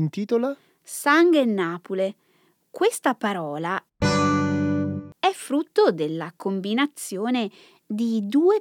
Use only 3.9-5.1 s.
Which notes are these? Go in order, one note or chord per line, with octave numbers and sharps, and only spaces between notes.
G2 D3 F#3 D4 B4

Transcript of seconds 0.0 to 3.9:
intitola? Sangue e Napole. Questa parola